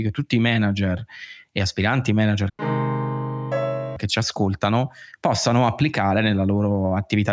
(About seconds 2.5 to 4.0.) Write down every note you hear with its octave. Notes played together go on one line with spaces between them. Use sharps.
C3 D#3 G#3
C#5 E5